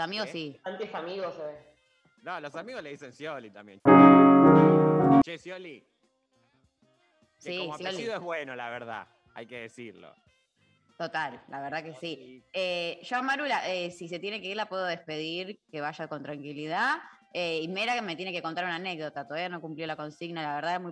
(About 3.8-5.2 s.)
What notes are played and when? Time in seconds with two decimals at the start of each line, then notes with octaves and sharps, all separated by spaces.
3.85 C#3 F#3 D#4 G#4
4.43 D#3 F#3 D#4 A#4
5.00 C#3 A#3 F#4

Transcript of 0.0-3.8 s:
amigos ¿Qué? sí. Antes amigos ve. No, los amigos le dicen Scioli también.